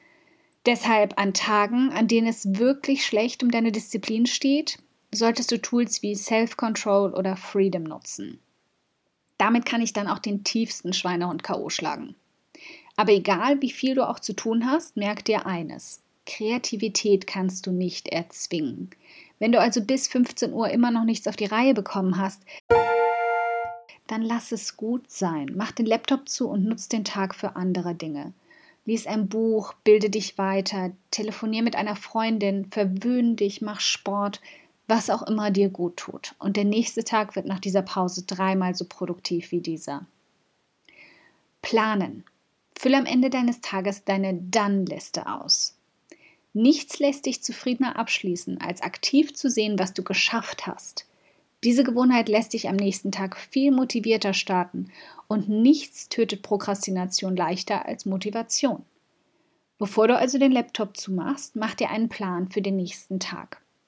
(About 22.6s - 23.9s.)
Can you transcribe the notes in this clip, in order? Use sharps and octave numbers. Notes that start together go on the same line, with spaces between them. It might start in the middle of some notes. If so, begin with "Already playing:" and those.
A#4 F5 A5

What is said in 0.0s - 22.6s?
Deshalb an Tagen, an denen es wirklich schlecht um deine Disziplin steht, solltest du Tools wie Self-Control oder Freedom nutzen. Damit kann ich dann auch den tiefsten Schweinehund K.O. schlagen. Aber egal, wie viel du auch zu tun hast, merk dir eines. Kreativität kannst du nicht erzwingen. Wenn du also bis 15 Uhr immer noch nichts auf die Reihe bekommen hast,